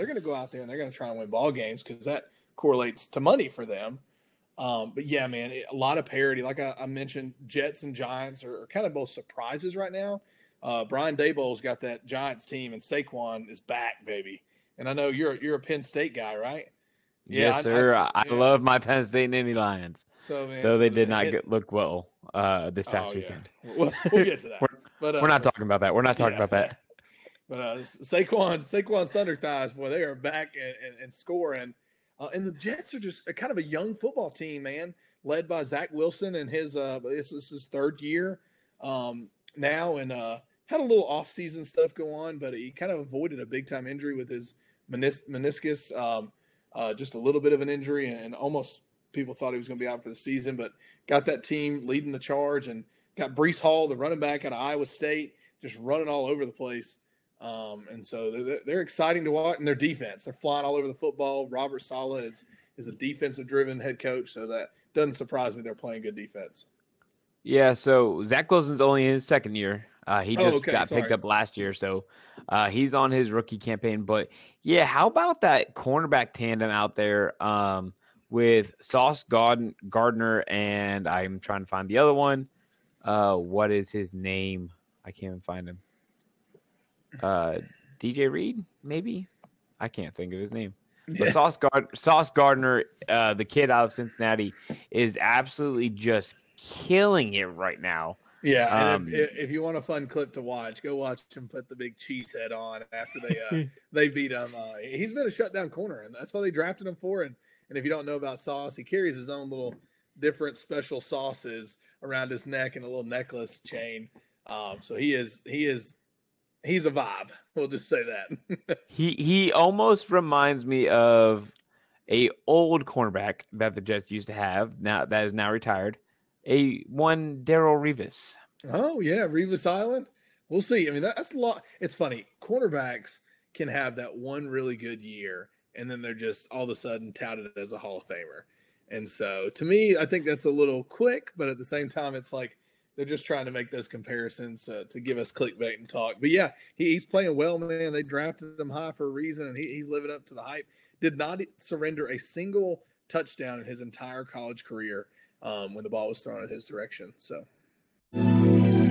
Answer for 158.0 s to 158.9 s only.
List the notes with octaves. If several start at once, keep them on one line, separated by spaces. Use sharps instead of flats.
A2 F#3 B3 E4 A5
G5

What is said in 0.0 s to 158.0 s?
They're going to go out there and they're going to try and win ball games because that correlates to money for them. Um, but yeah, man, it, a lot of parity. Like I, I, mentioned, Jets and Giants are, are, kind of both surprises right now. Uh, Brian Daboll's got that Giants team, and Saquon is back, baby. and I know you're you're a Penn State guy, right? Yeah, yes, sir. I, I, I, love my Penn State Nittany Lions. So, man, though so they did not get, look well uh, this past oh, weekend. Yeah. We'll, we'll, get to that. we're, but, uh, we're not talking about that. We're not talking yeah, about that. But uh, Saquon, Saquon's Thunder Thighs, boy, they are back and, and, and scoring. Uh, and the Jets are just a, kind of a young football team, man, led by Zach Wilson and his uh, this is his third year um, now, and uh, had a little off-season stuff go on, but he kind of avoided a big-time injury with his menis- meniscus, um, uh, just a little bit of an injury, and, and almost people thought he was going to be out for the season, but got that team leading the charge and got Breece Hall, the running back out of Iowa State, just running all over the place. Um, and so they're, they're, exciting to watch, and their defense, they're flying all over the football. Robert Saleh is is a defensive driven head coach, so that doesn't surprise me. They're playing good defense. Yeah, so Zach Wilson's only in his second year. Uh, he oh, just oh, okay. got Sorry. picked up last year, so uh, he's on his rookie campaign. But yeah, how about that cornerback tandem out there um, with Sauce Gardner and I'm trying to find the other one. Uh, what is his name? I can't even find him. Uh, DJ Reed, maybe. I can't think of his name. Yeah. But Sauce, Gard- Sauce Gardner, uh, the kid out of Cincinnati, is absolutely just killing it right now. Yeah, um, if, if, you want a fun clip to watch, go watch him put the big cheese head on after they uh, they beat him. Uh, he's been a shutdown corner, and that's why they drafted him for. And and if you don't know about Sauce, he carries his own little different special sauces around his neck and a little necklace chain. Um, so he is he is he's a vibe. We'll just say that. he he almost reminds me of a old cornerback that the Jets used to have. Now that is now retired. A one Darrelle Revis. Oh yeah, Revis Island. We'll see. I mean, that's a lot. It's funny. Cornerbacks can have that one really good year, and then they're just all of a sudden touted as a Hall of Famer. And so, to me, I think that's a little quick, but at the same time, it's like they're just trying to make those comparisons uh, to give us clickbait and talk. But yeah, he, he's playing well, man. They drafted him high for a reason, and he, he's living up to the hype. Did not surrender a single touchdown in his entire college career um, when the ball was thrown in his direction. So.